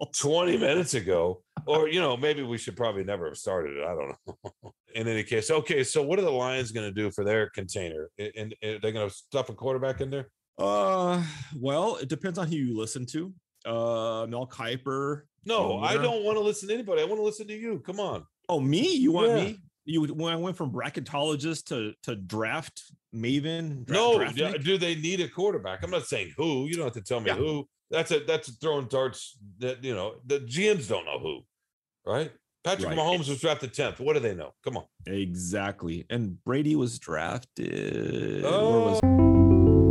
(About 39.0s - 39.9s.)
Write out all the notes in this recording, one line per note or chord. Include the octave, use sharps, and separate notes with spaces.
F#2 C4
G1 E4
F#2 E4
F#2 F#4
D3 A4